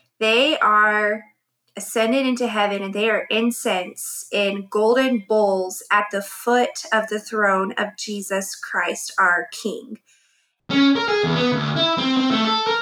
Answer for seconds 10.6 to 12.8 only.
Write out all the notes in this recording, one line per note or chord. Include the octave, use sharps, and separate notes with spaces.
C#4
A#4
G#4
E2
B3
D2
E4
C4
C4
A3
A4
A#4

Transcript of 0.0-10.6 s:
They are ascended into heaven and they are incense in golden bowls at the foot of the throne of Jesus Christ, our King.